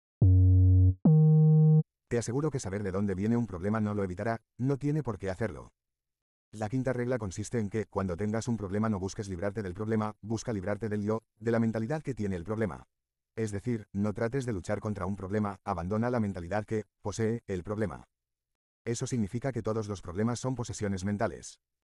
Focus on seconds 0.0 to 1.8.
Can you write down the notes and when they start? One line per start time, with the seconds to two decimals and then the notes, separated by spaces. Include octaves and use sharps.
0.22 F#2
1.05 D#3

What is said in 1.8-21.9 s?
Te aseguro que saber de dónde viene un problema no lo evitará, no tiene por qué hacerlo. La quinta regla consiste en que, cuando tengas un problema no busques librarte del problema, busca librarte del yo, de la mentalidad que tiene el problema. Es decir, no trates de luchar contra un problema, abandona la mentalidad que, posee, el problema. Eso significa que todos los problemas son posesiones mentales.